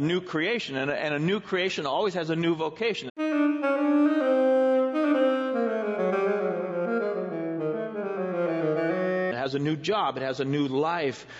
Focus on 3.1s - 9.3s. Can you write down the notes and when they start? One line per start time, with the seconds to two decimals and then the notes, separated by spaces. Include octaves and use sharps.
3.18 D#4
3.33 D4
3.62 C#4
3.77 D4
4.06 D#4
4.21 C4
4.94 D#4
5.05 D4
5.14 C4
5.54 A#3
5.67 A3
5.83 G#3
5.98 F#3
6.12 G3
6.26 G#3
6.41 F#3
6.51 F3
6.60 F#3
6.70 F3
6.86 A#3
7.00 G#3
7.14 F#3
7.30 E3
7.58 D#3
7.73 A3
7.93 G#3
8.02 G3
8.18 F#3
8.32 F3
8.47 E3
8.61 D#3
8.75 E3
8.90 F#3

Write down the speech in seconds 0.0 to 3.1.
new creation. And a, and a, new creation always has a new vocation.